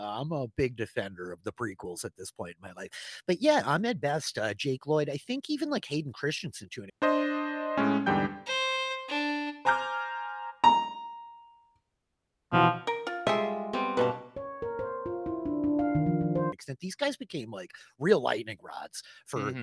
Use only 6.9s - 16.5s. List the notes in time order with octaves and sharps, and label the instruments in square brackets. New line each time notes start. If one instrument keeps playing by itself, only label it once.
[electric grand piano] D4 C5 D#5
A2 G#3 C#4
E2 G#2 D3 G3 G5 G6
[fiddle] C5
D4
[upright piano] C5 G#5 A#5 D6 F6 G6
[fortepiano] A#5
[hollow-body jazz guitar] B2 E3 F#4 [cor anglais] F3
[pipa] A#4
F4
[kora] G3 G#3 F4 [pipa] G#4 A4 E5
[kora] G3 B3 C4
[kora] G2 B2 A#3 [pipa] B4 A5
[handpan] C#5
A#4
C5
F4
E4
D4
D4
F5
D#3
F3
F3
C5